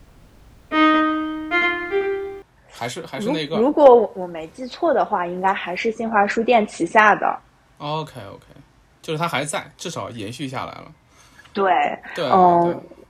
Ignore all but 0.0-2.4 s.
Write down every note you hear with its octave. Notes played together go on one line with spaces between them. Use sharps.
D#4
F4
G4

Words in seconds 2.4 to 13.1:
还是还是那个？如果我我没记错的话，应该还是新华书店旗下的。OK OK，就是它还在，至少延续下来了。对对，嗯，